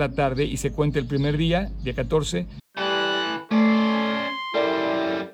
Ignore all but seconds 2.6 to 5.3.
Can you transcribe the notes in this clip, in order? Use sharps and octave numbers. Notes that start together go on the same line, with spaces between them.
E3 G3 A4 F#6
A3 C#4 A4 D5 C6
F#2 G3 E4 A4 A#4 D5